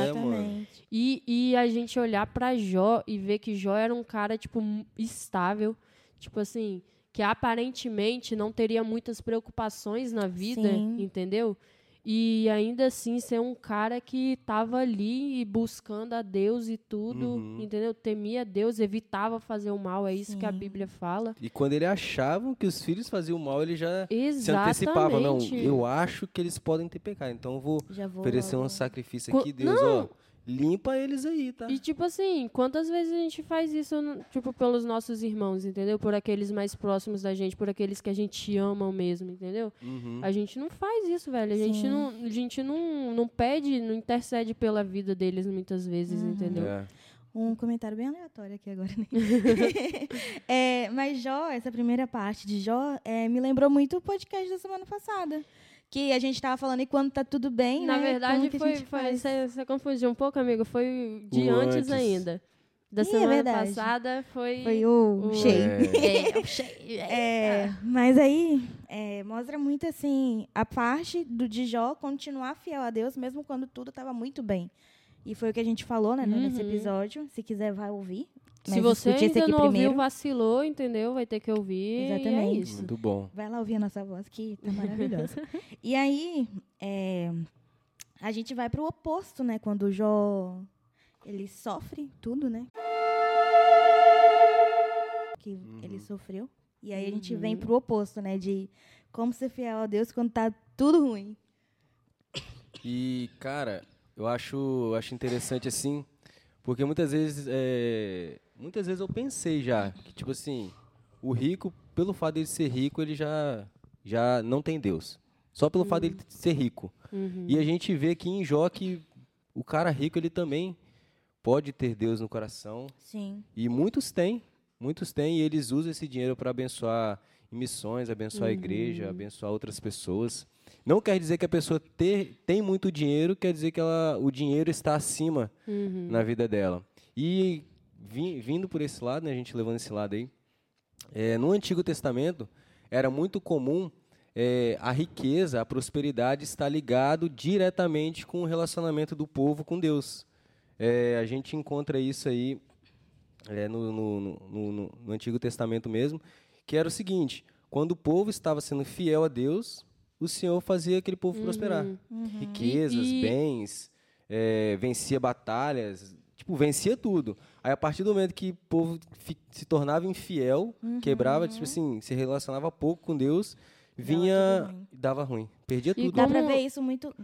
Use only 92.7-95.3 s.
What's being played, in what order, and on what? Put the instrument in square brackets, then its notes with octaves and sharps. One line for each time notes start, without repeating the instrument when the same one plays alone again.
[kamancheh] A4 F5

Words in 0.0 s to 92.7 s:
Exatamente. E, e a gente olhar pra Jó e ver que Jó era um cara, tipo, estável. Tipo assim, que aparentemente não teria muitas preocupações na vida, Sim. entendeu? E ainda assim ser um cara que tava ali e buscando a Deus e tudo, Uhum. entendeu? Temia Deus, evitava fazer o mal, é isso que a Sim. Bíblia fala. E quando ele achava que os filhos faziam mal, ele já se Exatamente. antecipava. Não, eu acho que eles podem ter pecado, então eu vou Já vou oferecer um logo- sacrifício Co- aqui, Deus, ó. Limpa eles aí, tá? E tipo assim, quantas vezes a gente faz isso, no- tipo, pelos nossos irmãos, entendeu? Por aqueles mais próximos da gente, por aqueles que a gente ama mesmo, entendeu? Uhum. A gente não faz isso, velho. A gente, Sim. não, a gente não, não pede, não intercede pela vida deles muitas vezes, entendeu? É. Um comentário bem aleatório aqui agora. Né? É, mas Jó, essa primeira parte de Jó, é, me lembrou muito o podcast da semana passada. Que a gente tava falando e quando tá tudo bem, Na né? verdade, como foi, foi você, você confundiu um pouco, amigo. Foi de antes, antes. ainda. Da Ih, é semana verdade. passada foi. Foi o, o- cheio. É, cheio. É, mas aí é, mostra muito assim a parte do de Jó continuar fiel a Deus mesmo quando tudo estava muito bem. E foi o que a gente falou, né, nesse Uhum. episódio. Se quiser, vai ouvir. Se você ainda não primeiro. ouviu, vacilou, entendeu? Vai ter que ouvir. E é Exatamente. isso. Muito bom. Vai lá ouvir a nossa voz, que tá maravilhosa. e aí, é, a gente vai pro oposto, né? Quando o Jó, ele sofre tudo, né?